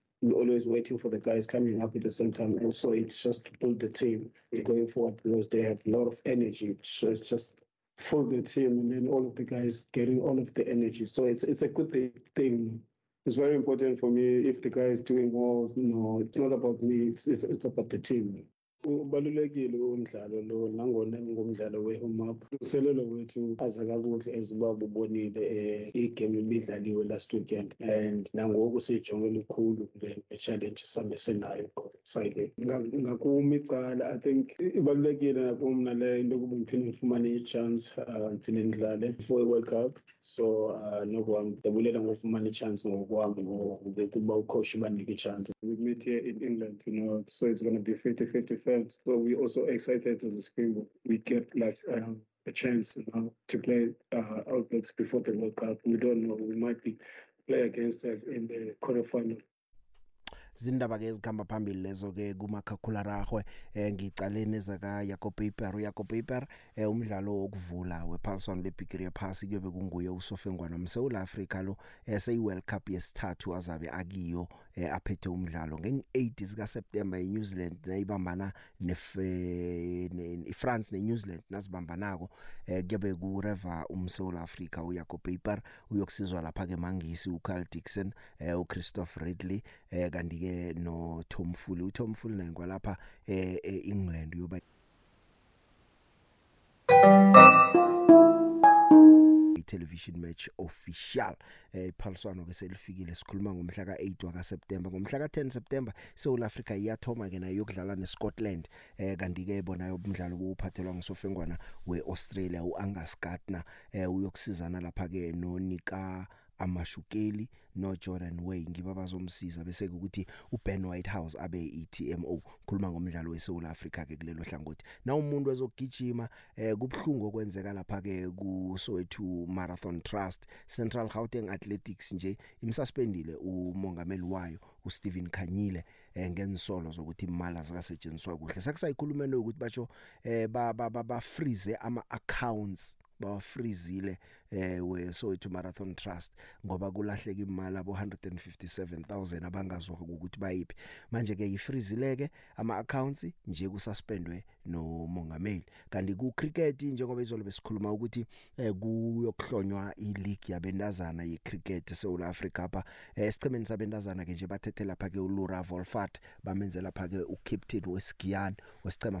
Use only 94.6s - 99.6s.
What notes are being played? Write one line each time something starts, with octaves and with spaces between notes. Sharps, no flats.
B4 G5
G3
C4 D#4 B4 D6
F4
E4
G#5
D#4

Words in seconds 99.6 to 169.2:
i-television match official. Eh iphaliswano ke selifikile sikhuluma ngomhla ka8 waka September ngomhla ka10 September South Africa iyathoma ke nayo yokudlala neScotland. Eh kanti ke bona yobumdlalo kuphathelwa ngusofengwana weAustralia uAngus Gardner eh uyokusizana lapha ke nonika amashukeli no Jordan Way. Ngiba bazomsiza bese ukuthi uBen Whitehouse abe iTMO khuluma ngomdlalo weSouth Africa ke kulelo hlangothi. Na umuntu ezogijima eh kubhlungu okwenzeka lapha ke ku Soweto Marathon Trust Central Gauteng Athletics nje imsuspendile umongameli wayo uSteven Khanyile eh ngensolo zokuthi imali azikasetshenziswa kuhle. Sakusayikhulumeni ukuthi batsho eh ba ba, ba freeze ama accounts bawafreezile eh we Soweto Marathon Trust ngoba kulahleka imali abo 157000 abangazwa ukuthi bayiphi manje ke ifreezileke ama accounts nje kususpendwe no mongameli kanti ku cricket njengoba izolo besikhuluma ukuthi eh kuyokuhlonywa i league yabendazana ye cricket eSouth Africa apha esichemeni sabendazana ke nje bathethe lapha ke uLura Volfat bamenze lapha ke ucaptain weSkiyan wesichema